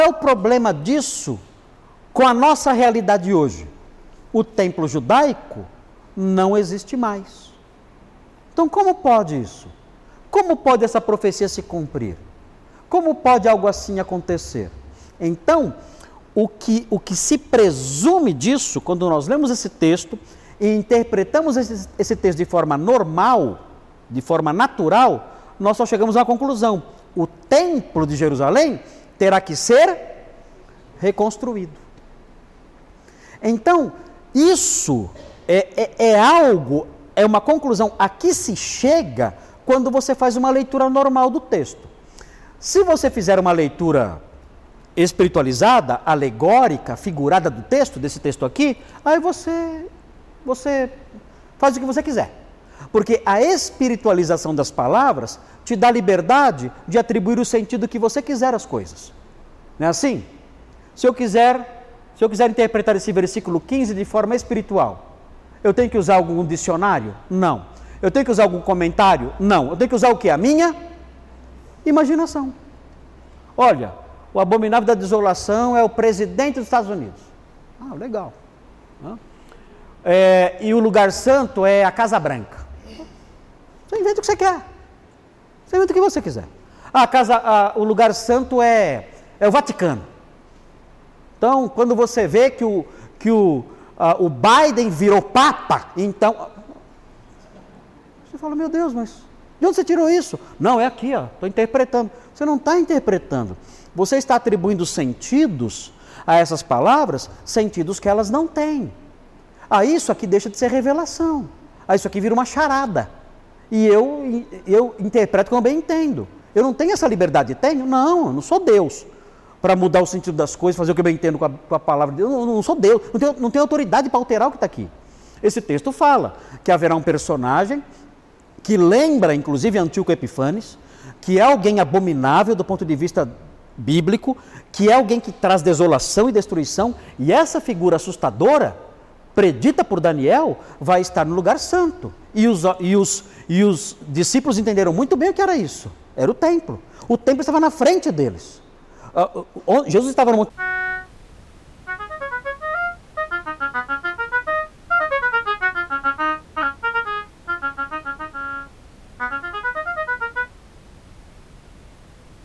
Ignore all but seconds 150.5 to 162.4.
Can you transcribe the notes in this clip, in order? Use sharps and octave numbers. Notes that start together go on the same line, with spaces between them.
F#4
F#4
G#4
D#5
C#5
B4
C#5
D#5
F5
D#5
F4
D#4
C#4
B3
C#4
F4
A#4
B4
D#5
F5
D#5
C#5
B4
A#4
G#4
F#4
F4
C#4
C#4
D#4
D#4
C#4
A#4
A#4
G#4
F4
C#4
C#4
D#4
C#4
D#4
C#4
B3
C#4
F4
G#4
B4
D#5
F5
D#5
B4
A#4
B4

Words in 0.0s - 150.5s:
é o problema disso com a nossa realidade hoje? O templo judaico não existe mais. Então, como pode isso? Como pode essa profecia se cumprir? Como pode algo assim acontecer? Então, o que, o que se presume disso, quando nós lemos esse texto e interpretamos esse, esse texto de forma normal, de forma natural, nós só chegamos à conclusão: o templo de Jerusalém terá que ser reconstruído. Então, isso é, é, é algo, é uma conclusão a que se chega quando você faz uma leitura normal do texto. Se você fizer uma leitura espiritualizada, alegórica, figurada do texto, desse texto aqui, aí você, você faz o que você quiser. Porque a espiritualização das palavras te dá liberdade de atribuir o sentido que você quiser às coisas. Não é assim? Se eu quiser, se eu quiser interpretar esse versículo 15 de forma espiritual, eu tenho que usar algum dicionário? Não. Eu tenho que usar algum comentário? Não. Eu tenho que usar o que? A minha imaginação. Olha, o abominável da desolação é o presidente dos Estados Unidos. Ah, legal. É, e o lugar santo é a Casa Branca. Você inventa o que você quer. Você inventa o que você quiser. A casa, a, o lugar santo é, é o Vaticano. Então, quando você vê que o, que o, uh, o Biden virou papa, então. Você fala, meu Deus, mas de onde você tirou isso? Não, é aqui, ó, estou interpretando. Você não está interpretando. Você está atribuindo sentidos a essas palavras, sentidos que elas não têm. A isso aqui deixa de ser revelação. A isso aqui vira uma charada. E eu, eu interpreto como bem entendo. Eu não tenho essa liberdade. Tenho? Não, eu não sou Deus para mudar o sentido das coisas, fazer o que eu bem entendo com a, com a palavra de Deus. Eu não, sou Deus, não tenho, não tenho autoridade para alterar o que está aqui. Esse texto fala que haverá um personagem que lembra, inclusive, Antíoco Epifanes, que é alguém abominável do ponto de vista bíblico, que é alguém que traz desolação e destruição, e essa figura assustadora, predita por Daniel, vai estar no lugar santo. E os, e os, e os discípulos entenderam muito bem o que era isso: era o templo. O templo estava na frente deles. Ah, Jesus estava no Monte